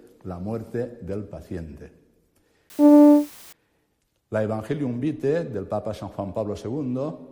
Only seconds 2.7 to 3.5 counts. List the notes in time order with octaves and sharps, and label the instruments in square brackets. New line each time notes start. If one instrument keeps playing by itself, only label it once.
[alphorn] D4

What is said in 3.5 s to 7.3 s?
La Evangelium Vitae del Papa San Juan Pablo II,